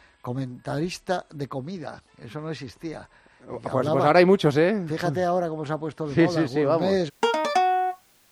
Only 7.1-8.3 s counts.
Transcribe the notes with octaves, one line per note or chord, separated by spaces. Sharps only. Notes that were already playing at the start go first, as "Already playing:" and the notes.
A#4
D#4
D5
F#4